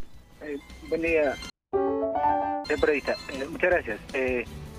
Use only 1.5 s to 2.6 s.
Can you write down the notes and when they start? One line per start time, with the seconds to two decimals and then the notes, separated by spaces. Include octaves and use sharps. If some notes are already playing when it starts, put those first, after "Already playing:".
1.73 C#4 G4
1.87 A4
2.01 E5
2.15 D4 F#5
2.23 A5
2.29 G5
2.42 G5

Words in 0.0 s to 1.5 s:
Eh, buen día,